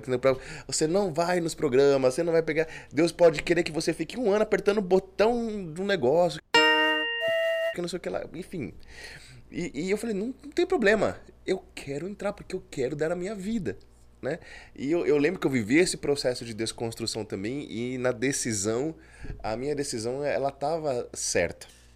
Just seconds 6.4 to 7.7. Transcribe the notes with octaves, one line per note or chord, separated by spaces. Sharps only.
D#4 A#4 A#6 F7
E5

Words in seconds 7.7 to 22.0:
que não sei o que lá. Enfim. E, e eu falei, não, não tem problema. Eu quero entrar porque eu quero dar a minha vida. Né? E eu, eu lembro que eu vivi esse processo de desconstrução também e na decisão, a minha decisão, ela estava certa,